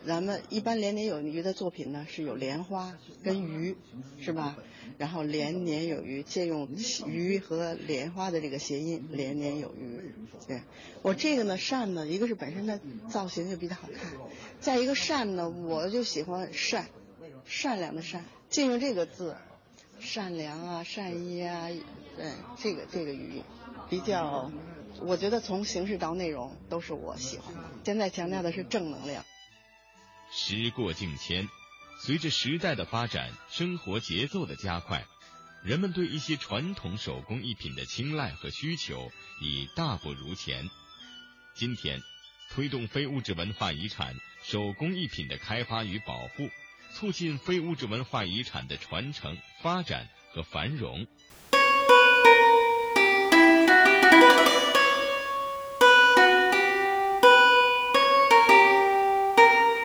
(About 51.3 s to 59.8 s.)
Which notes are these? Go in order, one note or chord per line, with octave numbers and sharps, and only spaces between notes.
C#5
B4
A#4
G4
E4
F#4
G4
F#4
E4
B4
D5
E5
D5
C#5
B4
F#4
G4
B4
C#5
A#4
G4
A#4